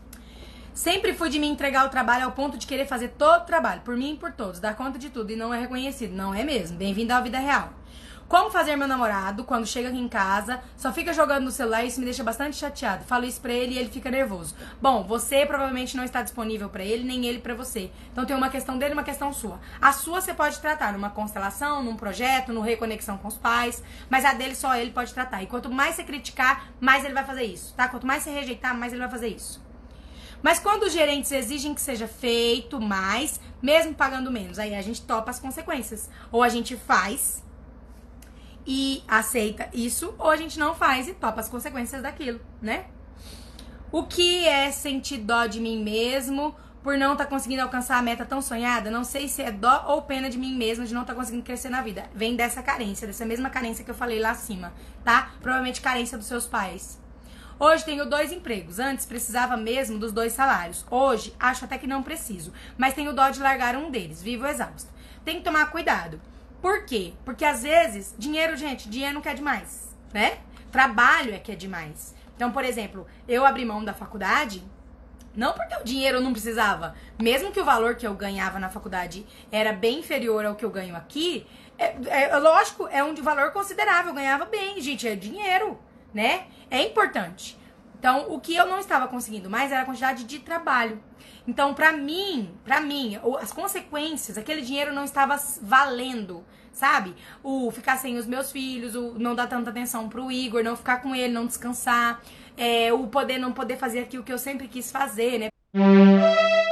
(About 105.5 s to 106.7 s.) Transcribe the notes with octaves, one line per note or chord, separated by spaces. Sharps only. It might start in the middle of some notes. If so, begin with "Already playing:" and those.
G3
E5